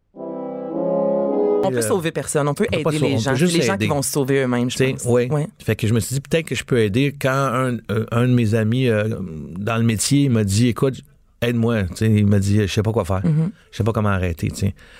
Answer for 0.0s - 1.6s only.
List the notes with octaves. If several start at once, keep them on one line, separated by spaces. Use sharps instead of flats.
E3 G3 C4 E4
F3 G#3 C#4
G3 B3 D#4 G#4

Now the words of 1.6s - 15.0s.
On peut euh, sauver personne. On peut on aider les gens. juste les gens aider. qui vont se sauver eux-mêmes, je pense. oui. Ouais. Fait que je me suis dit peut-être que je peux aider quand un, euh, un de mes amis euh, dans le métier m'a dit écoute, aide-moi. Il m'a dit je sais pas quoi faire. Mm-hmm. Je sais pas comment arrêter.